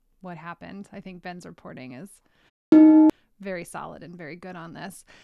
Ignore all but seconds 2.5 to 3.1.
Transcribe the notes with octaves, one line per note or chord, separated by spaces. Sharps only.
D#4